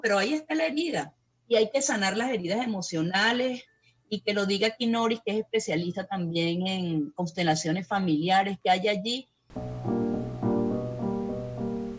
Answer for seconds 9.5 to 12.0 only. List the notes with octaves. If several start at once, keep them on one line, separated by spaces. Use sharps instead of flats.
B1
A#2 G3 A#3 D4
B1
A#2 G3 A#3 D4
B2
G3 A#3
B2
G3 A#3